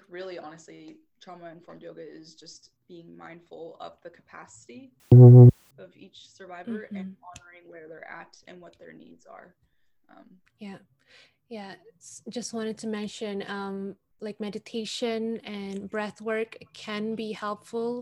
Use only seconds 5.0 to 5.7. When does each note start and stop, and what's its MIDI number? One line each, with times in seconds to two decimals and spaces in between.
5.12 5.49 47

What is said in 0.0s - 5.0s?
really honestly, trauma informed yoga is just being mindful of the capacity